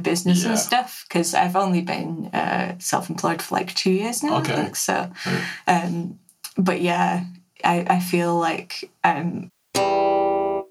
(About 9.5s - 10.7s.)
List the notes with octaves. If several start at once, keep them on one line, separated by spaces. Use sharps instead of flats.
E2 G3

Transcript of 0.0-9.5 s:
business Yeah. and stuff, because I've only been uh, self-employed for like two years now, Okay. I think. So, um, but yeah, I, I feel like um